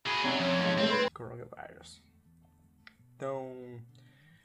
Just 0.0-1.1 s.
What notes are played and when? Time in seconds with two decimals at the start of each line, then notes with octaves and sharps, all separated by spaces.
0.06 F#3 G#4 B5
0.24 C3 F#3 C#4 D5
0.40 F2 C#5
0.58 B1 G#2
0.78 C2 G#2 A3 C4
0.90 B4 B5 C6 G#6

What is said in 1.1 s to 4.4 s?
Coronavírus. Então,